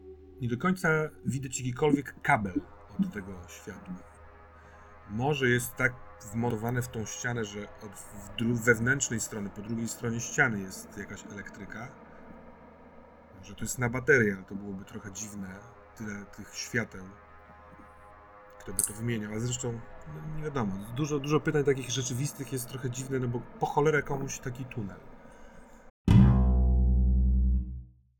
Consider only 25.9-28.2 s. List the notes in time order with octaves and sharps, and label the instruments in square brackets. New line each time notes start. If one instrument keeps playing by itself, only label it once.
[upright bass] B1 G3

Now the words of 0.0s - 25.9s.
nie do końca widać jakikolwiek kabel od tego światła. Może jest tak wmontowane w tą ścianę, że od wewnętrznej strony, po drugiej stronie ściany jest jakaś elektryka. Może to jest na baterię, ale to byłoby trochę dziwne. Tyle tych świateł. Kto by to wymieniał, a zresztą no, nie wiadomo. Dużo, dużo pytań takich rzeczywistych jest trochę dziwne, no bo po cholerę komuś taki tunel.